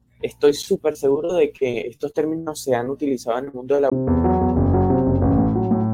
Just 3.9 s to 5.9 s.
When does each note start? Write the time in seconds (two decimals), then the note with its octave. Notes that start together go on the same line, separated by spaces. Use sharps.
3.92 C3
4.07 E2
4.24 F#3
4.41 E2
4.56 F#1
4.73 F#3
4.90 C3
5.06 F#1
5.22 A1
5.38 A2
5.55 F#3
5.71 A2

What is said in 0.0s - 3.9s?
estoy súper seguro de que estos términos se han utilizado en el mundo de la